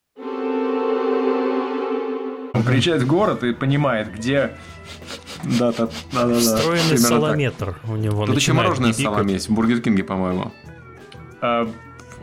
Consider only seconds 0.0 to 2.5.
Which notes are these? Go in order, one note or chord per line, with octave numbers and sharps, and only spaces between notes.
C4 C#4 F#4 G4 A4 A#4